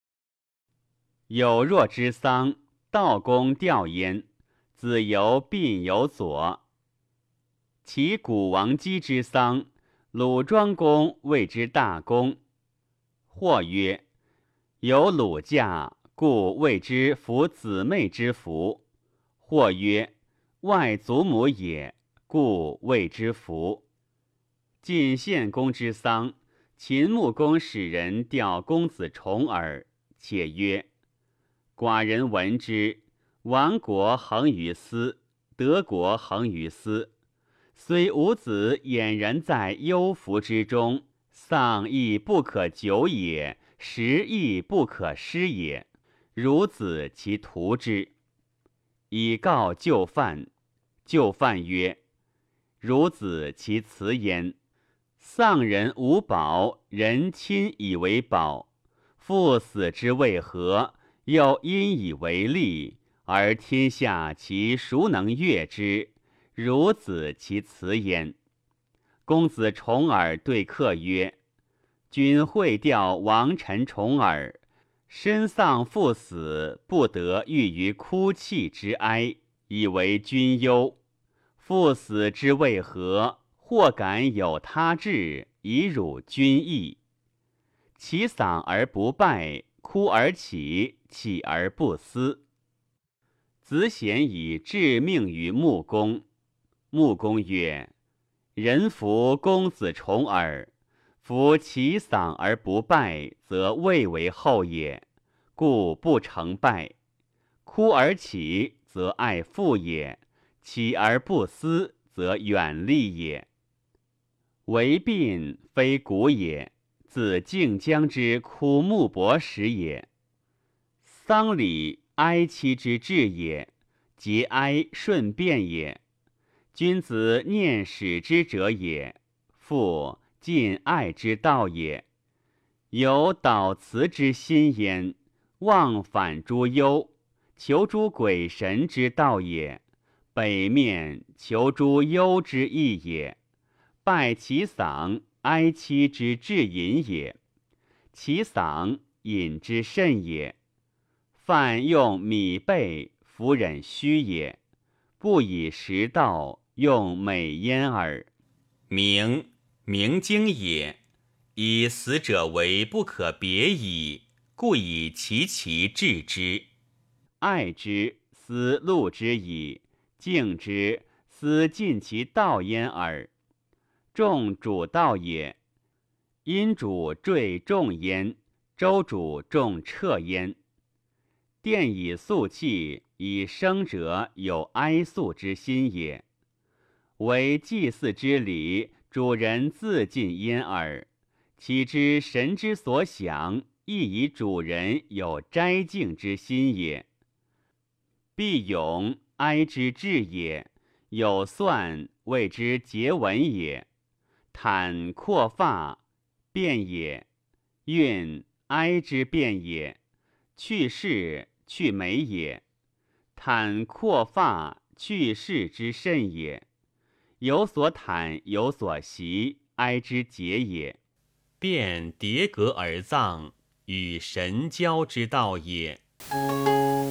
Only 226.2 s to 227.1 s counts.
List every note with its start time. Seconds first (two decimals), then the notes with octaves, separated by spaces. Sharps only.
226.31 C#3 G#5
226.49 C#5
226.66 G#4